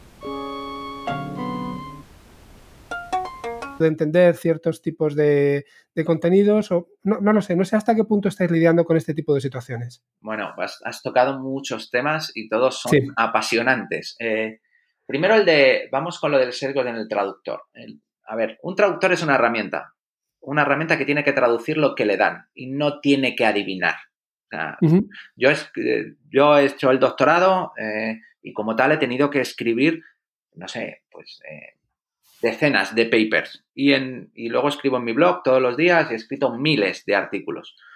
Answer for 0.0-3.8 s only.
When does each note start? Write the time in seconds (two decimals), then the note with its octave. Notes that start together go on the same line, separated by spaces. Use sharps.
0.23 C#4 G#4 D5 C#6
1.07 B1 D3 C4 C#5 F5
1.37 B3 C6
2.91 F5
3.13 F#4
3.25 C6
3.44 A#3
3.62 C#4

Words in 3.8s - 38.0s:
de entender ciertos tipos de, contenidos, o no, no, lo sé, no sé hasta qué punto estáis lidiando con este tipo de situaciones. Bueno, has, tocado muchos temas y todos son apasionantes. Eh, primero el de, vamos con lo del sesgo en el traductor. a ver, un traductor es una herramienta, una herramienta que tiene que traducir lo que le dan y no tiene que adivinar. yo, eh, yo, he hecho el doctorado eh, y como tal he tenido que escribir, no sé, pues eh, decenas de papers y, en, y luego escribo en mi blog todos los días y he escrito miles de artículos.